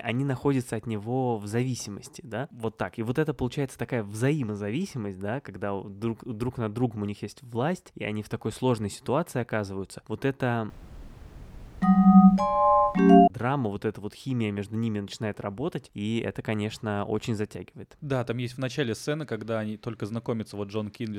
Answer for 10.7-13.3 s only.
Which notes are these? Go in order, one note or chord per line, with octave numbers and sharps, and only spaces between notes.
F#3 G3 F#5 D#6
D5 G#5 C6
F#3 A3 C#4 G4
F5